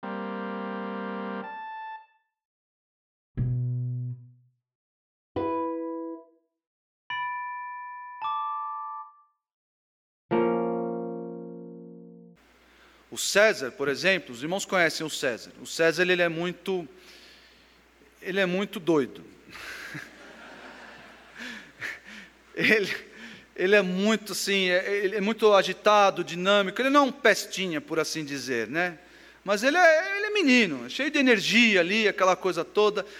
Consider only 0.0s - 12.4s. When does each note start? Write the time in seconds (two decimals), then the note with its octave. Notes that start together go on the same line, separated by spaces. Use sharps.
0.03 G3 A#3 C4
1.44 A5
3.37 B2
5.36 E4 B4
7.10 B5 A6 D7
8.22 A5 D6
10.31 F3 A#3 C#4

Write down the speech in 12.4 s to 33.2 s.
O César, por exemplo, os irmãos conhecem o César. O César ele é muito ele é muito doido. ele, ele é muito assim, é, ele é muito agitado, dinâmico. Ele não é um pestinha, por assim dizer, né? Mas ele é, ele é menino, cheio de energia ali, aquela coisa toda.